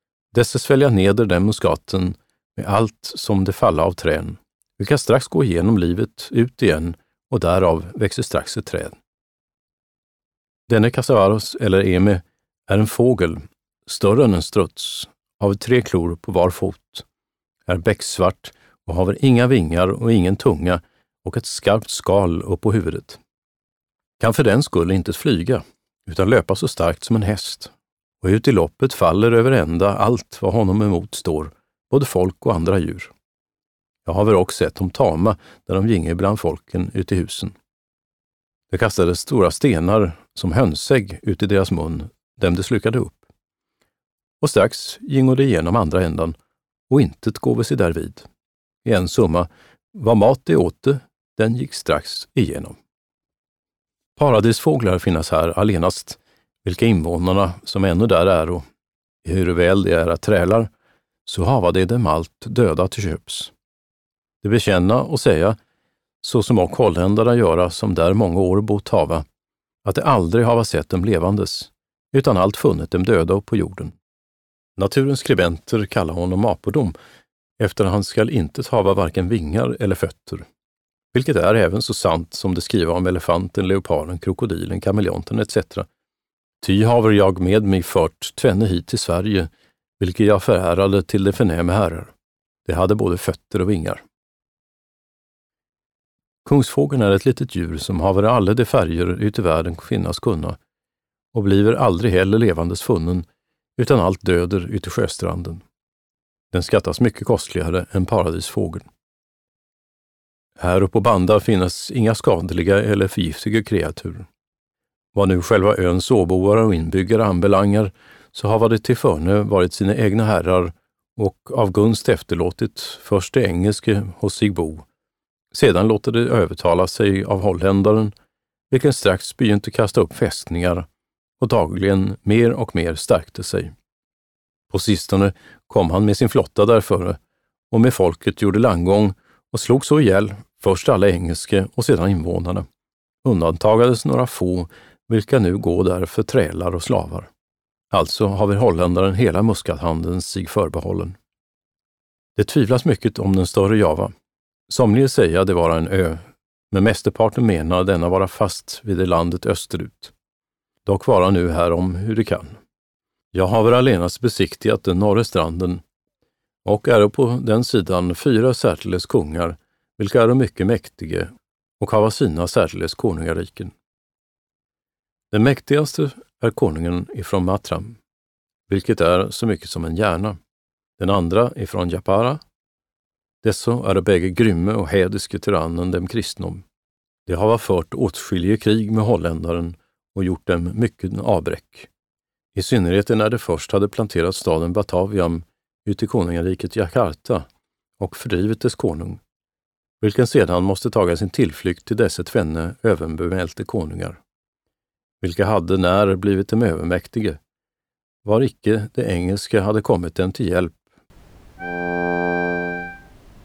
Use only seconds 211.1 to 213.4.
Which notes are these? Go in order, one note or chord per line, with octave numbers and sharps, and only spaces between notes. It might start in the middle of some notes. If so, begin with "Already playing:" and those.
F2 G5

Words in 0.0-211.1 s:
Dessa svälja neder den muskaten med allt som det falla av trän, vilka strax gå igenom livet ut igen och därav växer strax ett träd. Denne casavaros eller eme är en fågel, större än en struts, av tre klor på var fot, är becksvart och har inga vingar och ingen tunga och ett skarpt skal upp på huvudet. Kan för den skull inte flyga, utan löpa så starkt som en häst, och ut i loppet faller över ända allt vad honom emot står, både folk och andra djur. Jag har väl också sett dem tama där de ginge bland folken ute i husen. Det kastades stora stenar som hönsägg ut i deras mun, dem de slukade upp. Och strax gingo det igenom andra ändan och intet gåve sig därvid. I en summa, vad mat de åte, den gick strax igenom. Paradisfåglar finnas här allenast, vilka invånarna som ännu där är och hur väl de är att trälar, så hava de dem allt döda till köps. De bekänna och säga, så som och holländarna göra som där många år bott hava, att de aldrig hava sett dem levandes, utan allt funnit dem döda på jorden. Naturens skribenter kallar honom apodom, efter han skall inte hava varken vingar eller fötter, vilket är även så sant som det skriva om elefanten, leoparden, krokodilen, kameleonten etc. Ty haver jag med mig fört tvenne hit till Sverige, vilket jag förärade till de förnäme herrar. De hade både fötter och vingar. Kungsfågeln är ett litet djur som haver alla de färger ute i världen finnas kunna och bliver aldrig heller levandes funnen, utan allt döder ute i sjöstranden. Den skattas mycket kostligare än paradisfågeln. Här uppe på Banda finnas inga skadliga eller förgiftiga kreatur. Vad nu själva öns åboare och inbyggare anbelangar, så har det till förne varit sina egna herrar och av gunst efterlåtit först det engelske hos sig bo. Sedan låter det övertala sig av holländaren, vilken strax begynte kasta upp fästningar och dagligen mer och mer stärkte sig. På sistone kom han med sin flotta därföre och med folket gjorde landgång och slog så ihjäl först alla engelske och sedan invånarna. Undantagades några få, vilka nu går där för trälar och slavar. Alltså har vi holländaren hela muskathandeln sig förbehållen. Det tvivlas mycket om den större Java. Somliga säga det vara en ö, men mästerparten menar denna vara fast vid det landet österut. Dock vara nu här om hur det kan. Jag har väl allenast besiktigat den norra stranden och är på den sidan fyra särskiles kungar, vilka är mycket mäktige och hava sina särskiles konungariken. Den mäktigaste är konungen ifrån Matram, vilket är så mycket som en hjärna. Den andra ifrån Japara. Dessa är bägge grymme och hädiske tyrannen dem kristnom. De hava fört åtskilliga krig med holländaren och gjort dem mycket avbräck. I synnerhet när de först hade planterat staden Bataviam ut i konungariket Jakarta och fördrivit dess konung, vilken sedan måste taga sin tillflykt till dessa tvenne överbemälte konungar, vilka hade när blivit dem övermäktige, var icke det engelska hade kommit dem till hjälp,